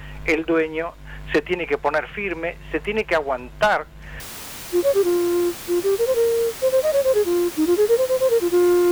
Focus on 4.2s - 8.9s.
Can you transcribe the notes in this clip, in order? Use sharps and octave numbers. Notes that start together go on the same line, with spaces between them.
F4
C#5
G4
F4
F4
G4
A#4
C5
A#4
C5
C5
D#5
C#5
C5
G#4
F4
D#4
F4
G#4
A#4
C5
C5
C5
A#4
F4
F4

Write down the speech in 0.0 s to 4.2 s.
el dueño se tiene que poner firme, se tiene que aguantar,